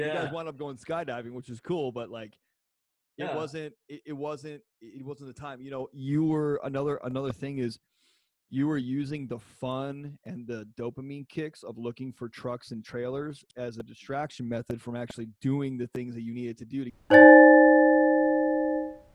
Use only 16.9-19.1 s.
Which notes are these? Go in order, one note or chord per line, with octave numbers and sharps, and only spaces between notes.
D#4 C5 D5 G#5 A6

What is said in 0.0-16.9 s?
Yeah. You guys wound up going skydiving, which is cool, but like it yeah. wasn't. It, it wasn't. It wasn't the time. You know, you were another another thing is you were using the fun and the dopamine kicks of looking for trucks and trailers as a distraction method from actually doing the things that you needed to do to